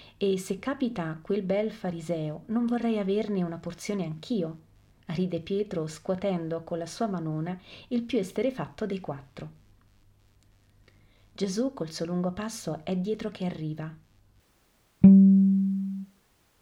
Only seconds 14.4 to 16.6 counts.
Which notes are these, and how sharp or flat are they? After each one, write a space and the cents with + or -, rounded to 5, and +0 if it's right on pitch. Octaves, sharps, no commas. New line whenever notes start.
G3 -20